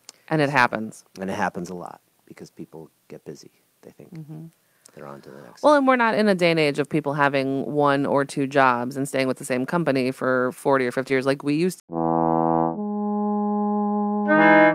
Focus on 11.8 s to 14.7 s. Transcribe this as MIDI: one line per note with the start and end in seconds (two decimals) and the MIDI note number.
11.92 12.71 40
12.77 14.66 56
14.29 14.67 52
14.29 14.67 63